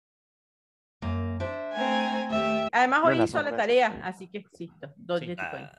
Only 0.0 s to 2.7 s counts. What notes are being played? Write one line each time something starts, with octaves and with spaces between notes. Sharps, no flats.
F#2 A#3
D4 C5 E5
A3 C4 G#5 A#5
D#2 A3 G4 E5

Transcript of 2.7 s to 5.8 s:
Además, hoy hizo la tarea, así que sí, dos sí.